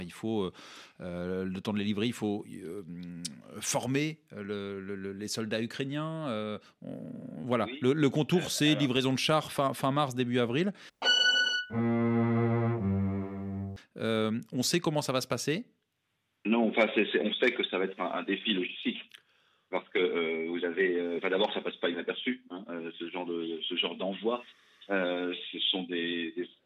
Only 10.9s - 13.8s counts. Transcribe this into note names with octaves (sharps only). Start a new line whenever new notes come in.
F#6
A#2
G2